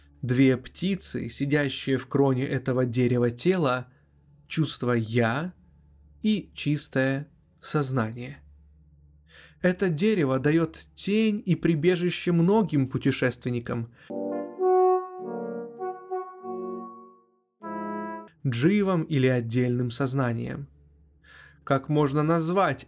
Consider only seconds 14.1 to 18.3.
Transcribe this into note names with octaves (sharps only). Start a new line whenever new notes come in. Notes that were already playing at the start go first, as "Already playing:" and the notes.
Already playing: A#2 G3 B3 D4
F4
F#4
D2 D3 F#3 A#3
F#4
F#4
A#2 F#3 A#3 F#4
G#2 F3 G#3 E4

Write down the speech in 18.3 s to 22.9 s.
дживам или отдельным сознаниям. Как можно назвать